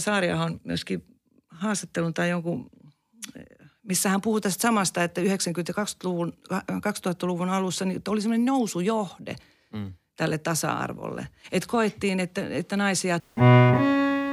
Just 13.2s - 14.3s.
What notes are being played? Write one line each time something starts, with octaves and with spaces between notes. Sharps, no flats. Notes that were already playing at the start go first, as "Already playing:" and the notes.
B2
C#4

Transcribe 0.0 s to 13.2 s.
Saariahon myöskin haastattelun tai jonkun, missä hän puhuu tästä samasta, että 90-luvun, 2000-luvun alussa niin oli semmoinen nousujohde mm. tälle tasa-arvolle. Että koettiin, että, että naisia